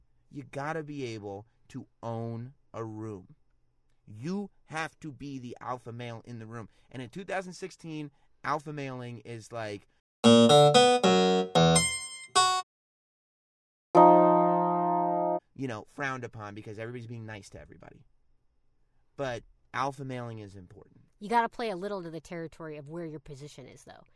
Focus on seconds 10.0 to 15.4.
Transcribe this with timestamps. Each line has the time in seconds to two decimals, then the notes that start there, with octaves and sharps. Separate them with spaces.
10.24 A#2
10.49 D3
10.75 B3
11.04 F#2
11.55 E2
11.76 C6
12.36 F#4
13.95 F3 D#4